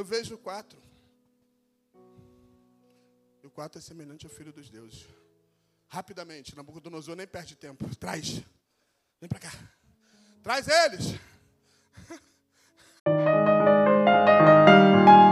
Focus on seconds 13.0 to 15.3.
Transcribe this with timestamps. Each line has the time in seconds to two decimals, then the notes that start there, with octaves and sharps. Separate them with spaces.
13.06 D#3 D5
13.26 D#5
13.33 G#3
13.46 D#5
13.60 G#3
13.67 D5
13.86 G#3 C5
14.07 F5
14.13 G#3
14.27 D#5
14.40 D#3
14.47 D#5
14.67 G3 F5
14.93 A#2
15.07 G#5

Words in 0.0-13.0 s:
vejo quatro. E o quatro é semelhante ao filho dos deuses. Rapidamente, Nabucodonosor nem perde tempo. Traz. Vem para cá. Traz eles.